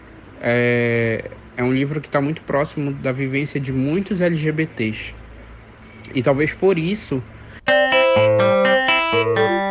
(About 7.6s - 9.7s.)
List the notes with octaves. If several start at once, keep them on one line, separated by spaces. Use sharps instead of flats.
C4 D5
E4 C5
A2
G3
C4
E4
A2 A#4
A#4
G3 A4
F4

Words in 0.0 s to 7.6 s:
é, é um livro que está muito próximo da vivência de muitos LGBTs. E talvez por isso